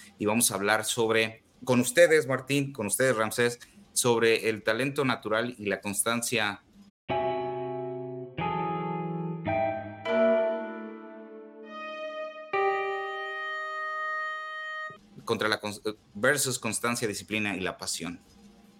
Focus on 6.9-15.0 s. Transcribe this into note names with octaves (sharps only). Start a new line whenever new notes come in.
C3 F#4 E5 G#5
E3 F#3 G#4 A4
G#2 D#4 E5 G5
A#3 D4 E4 F#4 A#4
A3
D#5
G4 D5 D#5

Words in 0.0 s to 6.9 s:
y vamos a hablar sobre, con ustedes, Martín, con ustedes, Ramsés, sobre el talento natural y la constancia